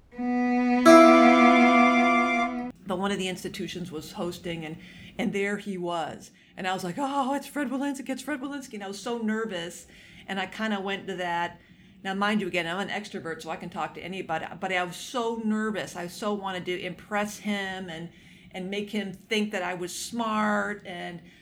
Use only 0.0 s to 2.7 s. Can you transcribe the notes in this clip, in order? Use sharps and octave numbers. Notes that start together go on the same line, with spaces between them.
B3
E4 F4 F5 D6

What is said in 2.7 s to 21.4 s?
that one of the institutions was hosting, and, and there he was. And I was like, oh, it's Fred Wolinsky, it's Fred Wolinsky. And I was so nervous. And I kind of went to that. Now, mind you, again, I'm an extrovert, so I can talk to anybody, but I was so nervous. I so wanted to impress him and, and make him think that I was smart and,